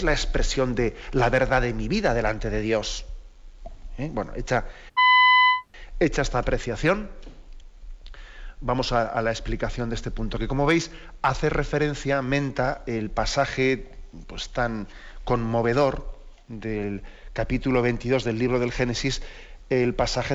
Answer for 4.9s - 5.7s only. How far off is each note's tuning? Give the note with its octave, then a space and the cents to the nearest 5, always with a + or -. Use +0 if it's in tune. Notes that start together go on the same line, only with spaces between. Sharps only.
B5 +30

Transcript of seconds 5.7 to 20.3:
hecha esta apreciación, vamos a, la explicación de este punto, que como veis hace referencia, menta, el pasaje pues, tan conmovedor del capítulo 22 del libro del Génesis, el pasaje